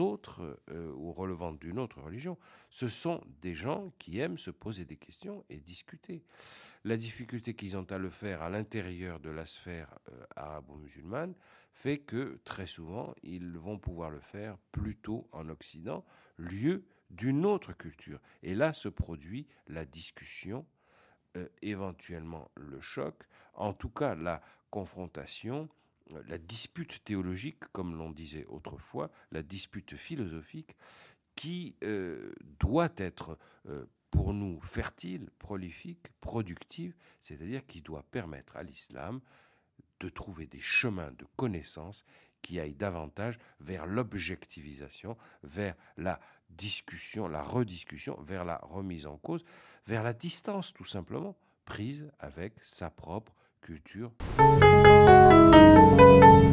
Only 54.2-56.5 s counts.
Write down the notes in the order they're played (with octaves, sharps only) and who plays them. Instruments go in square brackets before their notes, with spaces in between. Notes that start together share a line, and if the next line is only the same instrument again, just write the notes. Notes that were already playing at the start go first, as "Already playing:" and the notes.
[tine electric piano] C#3 [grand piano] A4
[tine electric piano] F#2
[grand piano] G#4
[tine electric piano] G#3
[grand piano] G#4
[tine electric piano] G#3
[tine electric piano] G#3 [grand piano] F#4
[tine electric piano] G#3
[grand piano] E4
[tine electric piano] G#1
[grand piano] D#4
[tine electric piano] F#2
[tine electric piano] F#2 [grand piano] A4
[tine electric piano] C#3
[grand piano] B4
[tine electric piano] F#2
[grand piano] A4
[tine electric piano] G#1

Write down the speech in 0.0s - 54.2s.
autres, euh, ou relevant d'une autre religion, ce sont des gens qui aiment se poser des questions et discuter. La difficulté qu'ils ont à le faire à l'intérieur de la sphère euh, arabo-musulmane fait que très souvent, ils vont pouvoir le faire plutôt en Occident, lieu d'une autre culture. Et là se produit la discussion, éventuellement le choc, en tout cas la confrontation la dispute théologique, comme l'on disait autrefois, la dispute philosophique, qui euh, doit être euh, pour nous fertile, prolifique, productive, c'est-à-dire qui doit permettre à l'islam de trouver des chemins de connaissance qui aillent davantage vers l'objectivisation, vers la discussion, la rediscussion, vers la remise en cause, vers la distance tout simplement prise avec sa propre culture